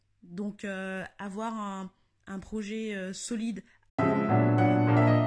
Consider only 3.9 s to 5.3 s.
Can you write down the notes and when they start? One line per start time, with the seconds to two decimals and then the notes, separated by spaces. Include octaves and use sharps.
3.98 C#3 F3 G#3 E5
4.28 A#2 F#3 B3 D4
4.58 A#2 F#3 B3 D4 F#5
4.87 A#2 F3 A#3 D4
4.97 E5
5.07 D#5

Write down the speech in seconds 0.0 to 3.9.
Donc avoir un, un projet solide